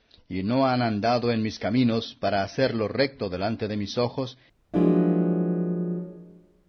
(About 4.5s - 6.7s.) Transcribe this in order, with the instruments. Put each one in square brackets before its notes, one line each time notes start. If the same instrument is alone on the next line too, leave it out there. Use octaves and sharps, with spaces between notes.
[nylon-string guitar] F3 F#3 G#3 A#3 D4 E4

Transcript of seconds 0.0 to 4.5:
y no han andado en mis caminos para hacer lo recto delante de mis ojos,